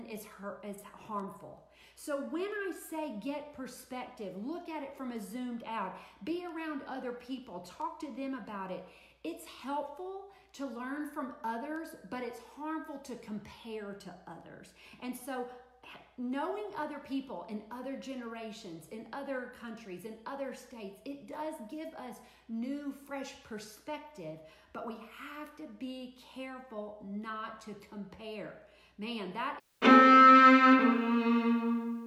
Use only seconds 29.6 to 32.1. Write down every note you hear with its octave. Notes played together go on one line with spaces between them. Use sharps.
C4
A#3